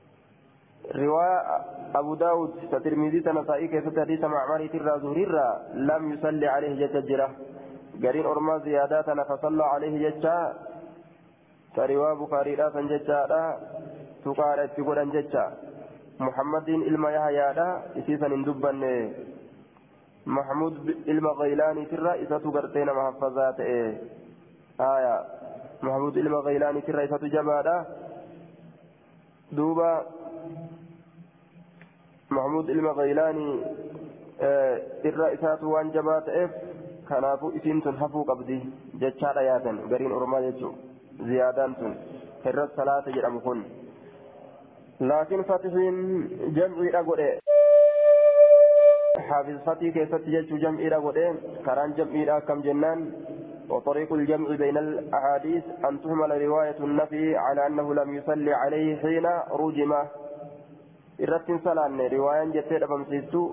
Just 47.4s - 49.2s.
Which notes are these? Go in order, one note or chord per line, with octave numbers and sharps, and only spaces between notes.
D5
D5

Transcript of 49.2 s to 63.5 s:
xaafiz fatii keessatti jechuu jam'iidha godhe karaan jam'iidha akkam jennaan وطريق الجمع بين الأحاديث أن تهمل رواية النفي على أنه لم يصلي عليه حين hin salaanne riwaayaan jettee dhabamsiistu